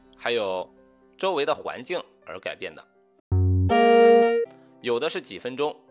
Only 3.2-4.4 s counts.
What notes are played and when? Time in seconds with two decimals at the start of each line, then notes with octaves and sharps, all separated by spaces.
3.32 F#2
3.71 G#3 A#3 A#4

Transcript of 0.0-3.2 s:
还有周围的环境而改变的，